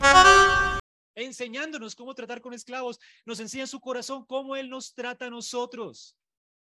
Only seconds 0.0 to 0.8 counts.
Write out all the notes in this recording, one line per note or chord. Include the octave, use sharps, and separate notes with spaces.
C#4
F#4
G4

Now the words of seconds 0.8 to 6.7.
enseñándonos cómo tratar con esclavos. Nos enseña su corazón cómo Él nos trata a nosotros.